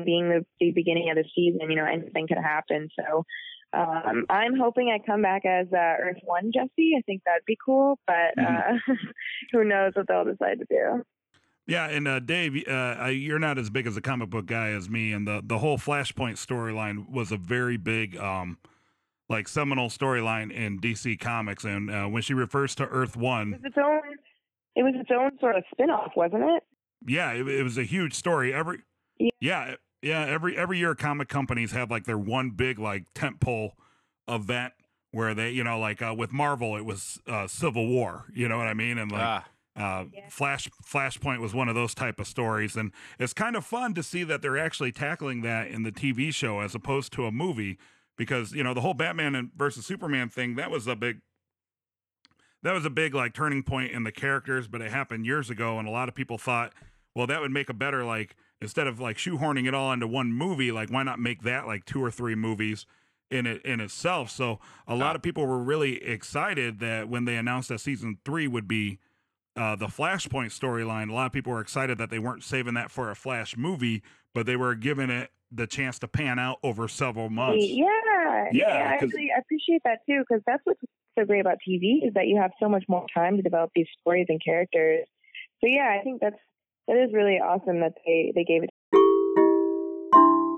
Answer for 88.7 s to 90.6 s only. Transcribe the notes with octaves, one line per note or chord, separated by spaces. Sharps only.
E4 G4 A4 C#6
E4 G4 D#5
D4 E4 E5 C6